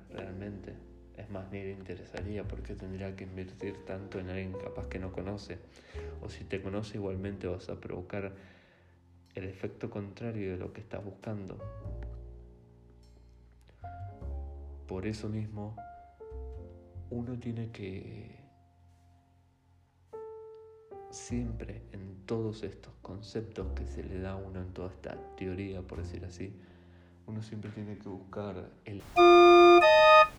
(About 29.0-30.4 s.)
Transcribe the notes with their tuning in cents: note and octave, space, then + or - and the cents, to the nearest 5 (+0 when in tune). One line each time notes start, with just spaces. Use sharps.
F4 +0 D#6 -45
D#5 +0 A5 +0 D#6 +0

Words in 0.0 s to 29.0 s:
realmente. Es más, ni le interesaría porque tendría que invertir tanto en alguien capaz que no conoce. O si te conoce igualmente vas a provocar el efecto contrario de lo que estás buscando. Por eso mismo, uno tiene que siempre en todos estos conceptos que se le da a uno en toda esta teoría, por decir así, uno siempre tiene que buscar el